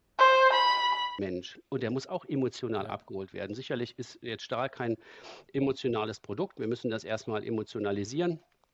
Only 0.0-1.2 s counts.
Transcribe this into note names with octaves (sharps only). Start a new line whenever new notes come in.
C5
B5